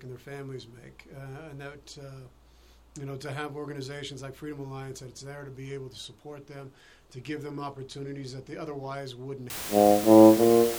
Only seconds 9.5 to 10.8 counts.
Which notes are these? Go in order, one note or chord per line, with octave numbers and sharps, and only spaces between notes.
G#2
A2
A#2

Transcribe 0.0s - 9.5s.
and their families make, uh, and that uh, you know to have organizations like Freedom Alliance that's there to be able to support them, to give them opportunities that they otherwise wouldn't